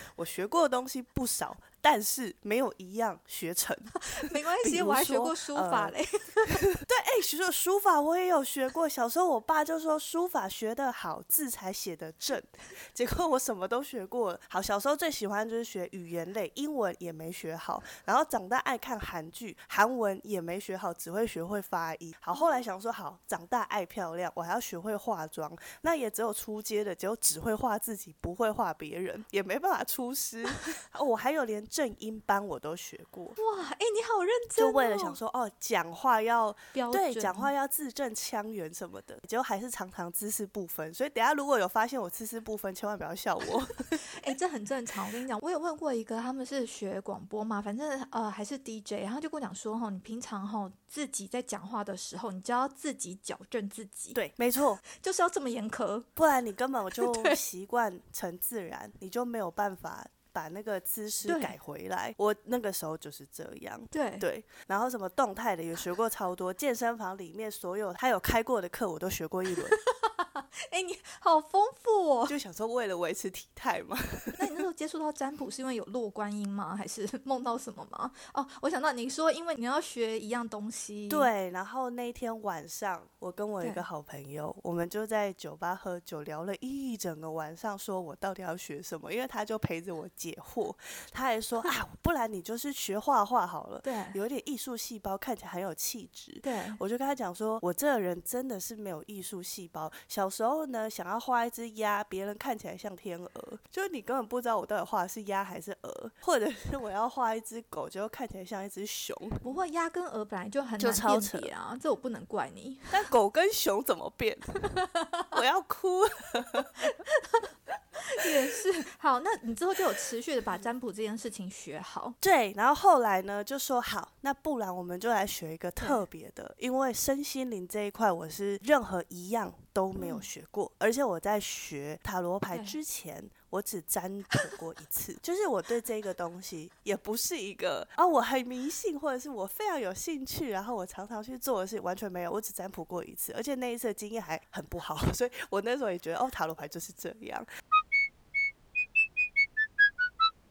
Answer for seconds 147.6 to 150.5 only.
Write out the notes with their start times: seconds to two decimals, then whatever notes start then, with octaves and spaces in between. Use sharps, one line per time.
147.72 D#6
147.92 C#7
148.35 C#7
148.76 D#7
148.96 E7
149.17 D#7
149.37 C#7
149.57 A6
149.79 G#6
149.99 F#6
150.20 E6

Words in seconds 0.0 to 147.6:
我学过的东西不少，但是没有一样学成。没关系，我还学过书法呃嘞。对，哎、学说书法我也有学过。小时候我爸就说书法学得好，字才写得正。结果我什么都学过了。好，小时候最喜欢就是学语言类，英文也没学好。然后长大爱看韩剧，韩文也没学好，只会学会发音。好，后来想说好，长大爱漂亮，我还要学会化妆。那也只有出街的，只有只会画自己，不会画别人，也没办法出师。哦我还有连正音班我都学过。哇，哎、你好认真、哦，就为了想说，哦，讲话要标对，准讲话要字正腔圆什么的，结果还是常常姿势不分。所以等下如果有发现我姿势不分，千万不要笑我。哎、这很正常。我跟你讲，我有问过一个，他们是学广播嘛，反正呃还是 DJ，然后就跟我讲说，哈，你平常哈自己在讲话的时候，你就要自己矫正自己，，对，没错， 就是要这么严苛。不然你根本就习惯成自然，你就没有办法把那个姿势改回来。我那个时候就是这样。对，对，然后什么动态的也学过超多， 健身房里面所有他有开过的课我都学过一轮，哎、你好丰富哦。就想说为了维持体态嘛。那你那时候接触到占卜是因为有落观音吗？还是梦到什么吗？哦，我想到你说，因为你要学一样东西，，对，然后那天晚上，我跟我一个好朋友，我们就在酒吧喝酒，聊了一整个晚上，说我到底要学什么，因为他就陪着我解惑，他还说 啊，不然你就是学画画好了，对，有点艺术细胞，看起来很有气质。对，我就跟他讲说，我这个人真的是没有艺术细胞。小时候呢，想要画一只鸭，别人看起来像天鹅，就是你根本不知道我到底画的是鸭还是鹅，或者是我要画一只狗，结果看起来像一只熊。不会，鸭跟鹅本来就很难辨别啊，这我不能怪你。但狗跟熊怎么变？我要哭。也是，好，那你之后就有持续的把占卜这件事情学好。对，然后后来呢，就说好，那不然我们就来学一个特别的，因为身心灵这一块我是任何一样都没有学过，而且我在学塔罗牌之前，我只占卜过一次， 就是我对这个东西也不是一个啊，我很迷信或者是我非常有兴趣，然后我常常去做的事，完全没有，我只占卜过一次，而且那一次的经验还很不好， 所以我那时候也觉得哦，塔罗牌就是这样。